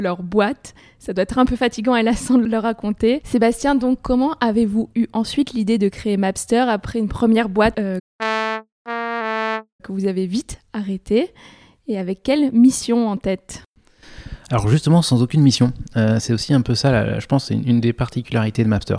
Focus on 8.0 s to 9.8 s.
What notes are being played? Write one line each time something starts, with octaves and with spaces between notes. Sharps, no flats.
A3
A#3
A3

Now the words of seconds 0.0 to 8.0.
leur boîte. Ça doit être un peu fatigant et lassant de le raconter. Sébastien, donc comment avez-vous eu ensuite l'idée de créer Mapster après une première boîte euh,